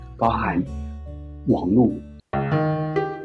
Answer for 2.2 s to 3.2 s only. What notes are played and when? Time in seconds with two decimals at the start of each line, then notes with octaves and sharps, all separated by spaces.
2.33 C#2
2.51 D#3
2.96 G4